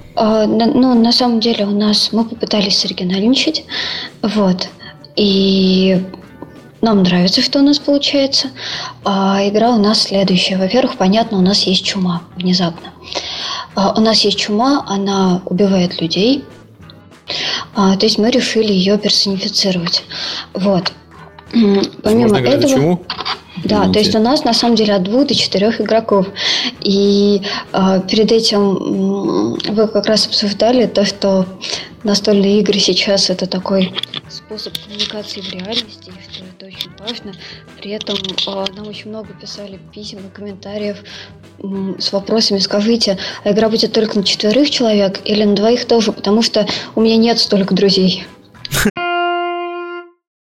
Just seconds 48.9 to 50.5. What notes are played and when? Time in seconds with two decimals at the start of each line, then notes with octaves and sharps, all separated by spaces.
48.97 F4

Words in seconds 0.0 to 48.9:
А, ну, на самом деле у нас мы попытались оригинальничать, вот, и нам нравится, что у нас получается. А игра у нас следующая. Во-первых, понятно, у нас есть чума внезапно. А, у нас есть чума, она убивает людей. А, то есть мы решили ее персонифицировать. Вот. Помимо Можно этого... Чуму? Да, Извините. то есть у нас на самом деле от двух до четырех игроков. И э, перед этим вы как раз обсуждали то, что настольные игры сейчас это такой способ коммуникации в реальности, и что это очень важно. При этом э, нам очень много писали писем и комментариев э, с вопросами «Скажите, а игра будет только на четверых человек или на двоих тоже? Потому что у меня нет столько друзей».